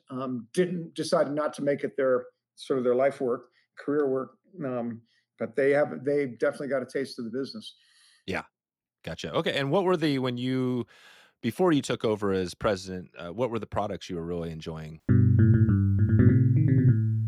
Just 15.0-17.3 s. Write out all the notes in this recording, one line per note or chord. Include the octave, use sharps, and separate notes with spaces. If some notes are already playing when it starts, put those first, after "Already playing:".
G2 B2
A2
A2
G2
A2
A2
G2 B2
A2 C3
D#3
C3
B2
A2